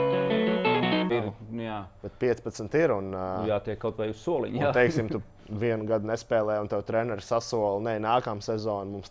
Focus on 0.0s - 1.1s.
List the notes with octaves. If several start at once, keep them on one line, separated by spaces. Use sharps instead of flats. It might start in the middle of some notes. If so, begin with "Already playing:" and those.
Already playing: C#3 B4
F#3
A3
F#3
B2 A4
G#4
F#3 F#4
D#4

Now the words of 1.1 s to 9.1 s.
ir. Jā. Bet 15 ir. Un, uh, jā, tie kaut vai uz soliņa. Un, teiksim, tu vienu gadu nespēlē, un tev treneris sasola, nē, nākamā sezona mums